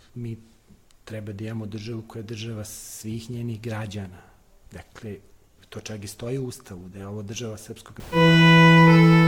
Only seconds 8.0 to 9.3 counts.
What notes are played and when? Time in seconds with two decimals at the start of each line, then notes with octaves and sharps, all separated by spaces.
8.14 E3 B4
8.90 A4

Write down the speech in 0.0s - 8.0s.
mi treba da imamo državu koja je država svih njenih građana. Dakle, to čak i stoji u Ustavu, da je ovo država srpskog